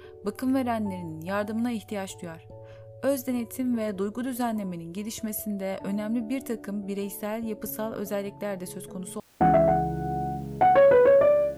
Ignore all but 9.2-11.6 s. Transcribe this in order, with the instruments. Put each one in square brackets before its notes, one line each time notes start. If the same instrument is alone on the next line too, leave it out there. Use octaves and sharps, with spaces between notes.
[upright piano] C#2 C#3 E3 F#5
E5
F#5
F#5
C#5
B4
C#5
D5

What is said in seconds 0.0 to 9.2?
bakım verenlerin yardımına ihtiyaç duyar. Öz denetim ve duygu düzenlemenin gelişmesinde önemli bir takım bireysel yapısal özellikler de söz konusu